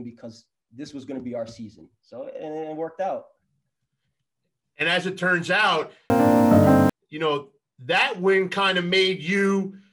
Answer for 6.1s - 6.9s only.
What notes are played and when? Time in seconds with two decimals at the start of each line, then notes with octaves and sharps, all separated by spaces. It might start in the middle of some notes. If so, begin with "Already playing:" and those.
Already playing: A#2 A#3 C4
6.19 D4
6.51 G2 D3 D#4
6.67 C4